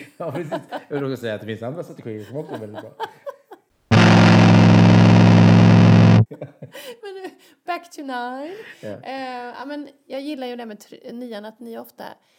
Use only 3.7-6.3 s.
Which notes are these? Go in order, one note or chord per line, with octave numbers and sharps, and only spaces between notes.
A2 F3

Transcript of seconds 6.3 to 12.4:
Men back to nine. Eh, ja, men jag gillar ju det med nian att ni ofta,